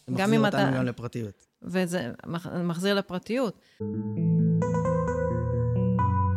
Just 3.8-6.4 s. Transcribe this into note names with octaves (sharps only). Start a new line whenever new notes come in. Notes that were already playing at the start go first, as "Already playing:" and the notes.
Already playing: G#2 A4
A2
E3
A2
E2 B4
B4
E2 C5
E2 B4
A#2
A#2
F#3
F#2 B4